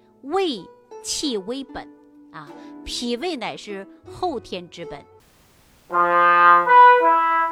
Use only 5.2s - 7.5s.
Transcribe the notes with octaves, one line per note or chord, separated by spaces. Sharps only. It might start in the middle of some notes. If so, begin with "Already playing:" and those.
F3
B4
E4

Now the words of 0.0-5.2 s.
胃气为本啊，脾胃乃是后天之本。